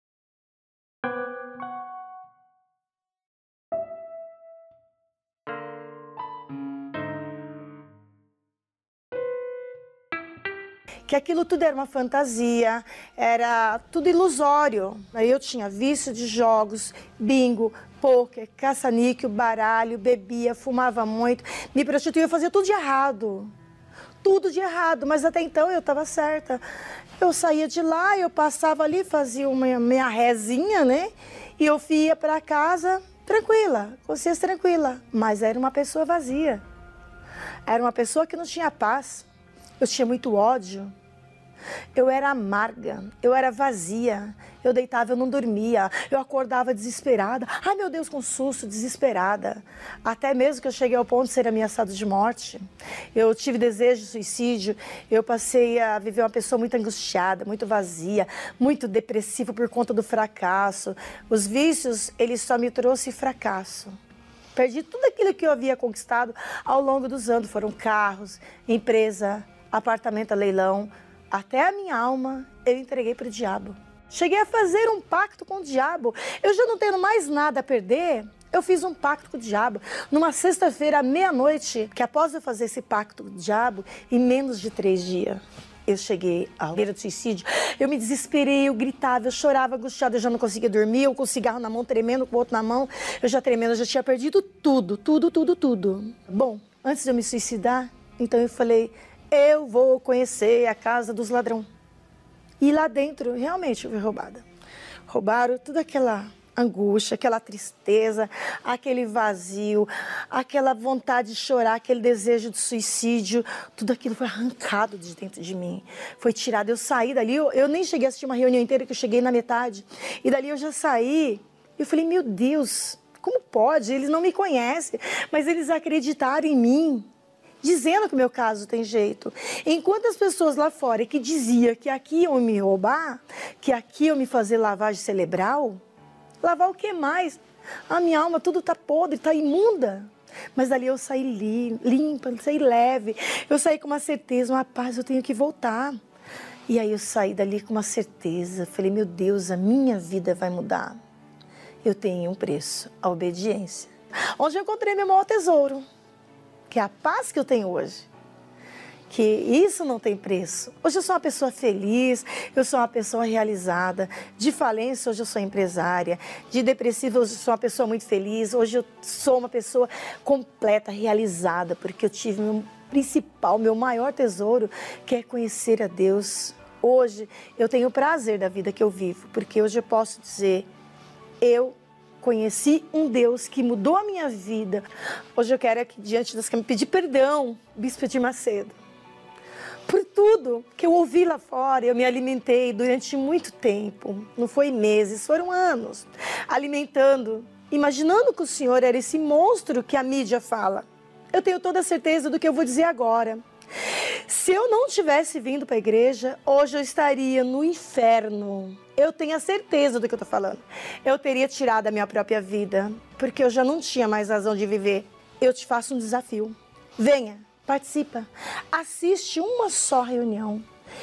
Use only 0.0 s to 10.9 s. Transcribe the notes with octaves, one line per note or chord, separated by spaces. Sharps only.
B3 C5 G5 D6 F#6 G#6
F#5 C#6
E5
D3 A#3 C6
A5 B5
C#3
G#2 D3 D#4 C5 E5
B4 C5
E4
G4